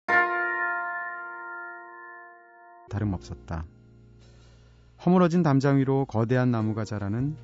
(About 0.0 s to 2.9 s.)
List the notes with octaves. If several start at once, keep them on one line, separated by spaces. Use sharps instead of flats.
F4 A#4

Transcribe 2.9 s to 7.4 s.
다름없었다. 허물어진 담장 위로 거대한 나무가 자라는